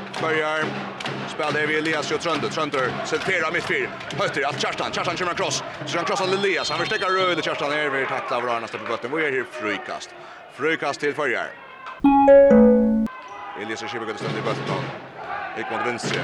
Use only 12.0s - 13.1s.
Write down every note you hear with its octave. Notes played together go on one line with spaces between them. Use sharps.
C#4 G#5
C#5
A3 B4